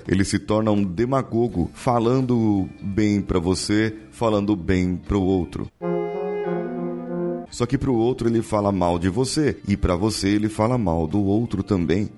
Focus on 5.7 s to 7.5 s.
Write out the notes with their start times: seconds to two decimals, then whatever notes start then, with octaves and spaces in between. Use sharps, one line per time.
5.82 F3 G#4
6.13 F#3
6.45 F3 F#4
6.55 A3
6.65 B3
6.76 F3
7.07 F3 B3
7.18 A3
7.28 B3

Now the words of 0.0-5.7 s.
Ele se torna um demagogo, falando bem para você, falando bem para o outro.